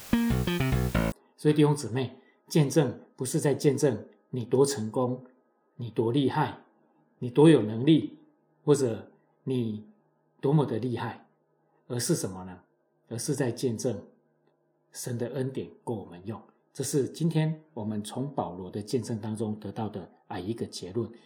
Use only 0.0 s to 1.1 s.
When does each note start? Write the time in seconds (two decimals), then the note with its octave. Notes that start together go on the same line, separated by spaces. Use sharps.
0.13 A#3
0.30 B1
0.47 F3
0.60 C3
0.72 B1
0.94 A1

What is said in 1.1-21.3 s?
所以弟兄姊妹，见证不是在见证你多成功，你多厉害，你多有能力，或者你多么的厉害，而是什么呢？而是在见证神的恩典够我们用。这是今天我们从保罗的见证当中得到的啊一个结论，